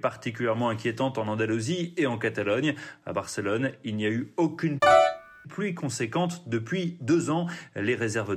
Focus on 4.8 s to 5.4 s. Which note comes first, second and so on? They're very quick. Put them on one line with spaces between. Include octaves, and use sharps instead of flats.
D5 F#5 E5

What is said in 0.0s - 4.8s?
particulièrement inquiétante en Andalousie et en Catalogne. À Barcelone, il n'y a eu aucune